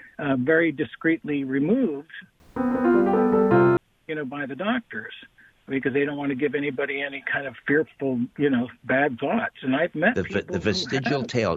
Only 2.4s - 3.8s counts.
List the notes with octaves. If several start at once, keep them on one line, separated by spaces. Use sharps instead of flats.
B3 C4
B3 C4
F4
G3
G4
B3 A4
G3 A4
C3 F4